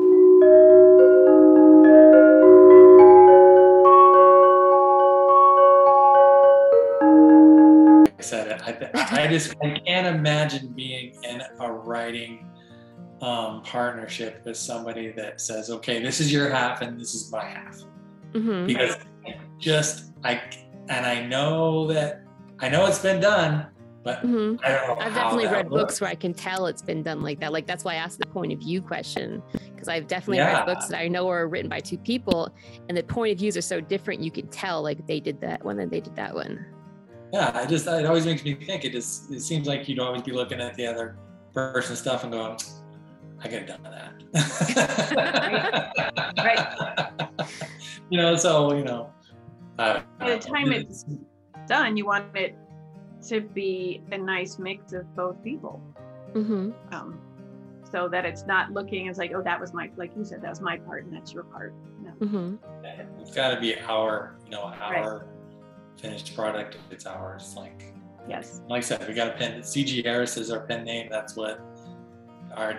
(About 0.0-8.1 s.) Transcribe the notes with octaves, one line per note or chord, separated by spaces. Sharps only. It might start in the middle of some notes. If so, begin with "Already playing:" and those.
Already playing: D#4 F#4
F#4
D#5
F#4
C5
D#4
D#4
D#5
C5
F#4
F#4
G#5
C#5
C#5
C#6
C#5
C#5
G#5
C#5
C#6
C#5
G#5
C#5
C#5
A#4
D#4
D#4
D#4
D#4